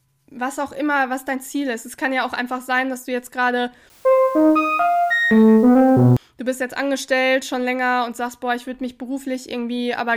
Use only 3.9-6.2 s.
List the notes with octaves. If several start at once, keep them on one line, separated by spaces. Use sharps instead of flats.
C5
D#4
D#6
F5
A#6
A3
B3
C4
B2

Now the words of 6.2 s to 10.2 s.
du bist jetzt angestellt schon länger und sagst, boah, ich würde mich beruflich irgendwie aber